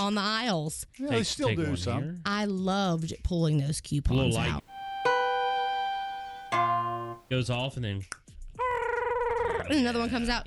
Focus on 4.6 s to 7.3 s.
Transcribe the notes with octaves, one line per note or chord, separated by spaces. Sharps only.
G5
B4
A#2 F4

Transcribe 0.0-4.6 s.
on the aisles? Yeah, they still take do one some. here. I loved pulling those A coupons little light out.